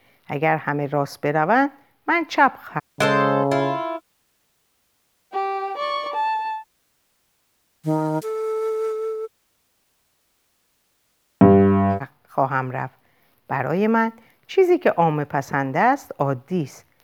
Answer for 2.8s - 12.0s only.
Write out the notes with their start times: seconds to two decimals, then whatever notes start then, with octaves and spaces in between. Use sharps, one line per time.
3.00 C#3 G#3 A4 C5
3.51 E4 F4
5.32 G4 G5
5.77 D5 C#6
6.13 A5
7.85 D#3
8.23 A4
11.41 G2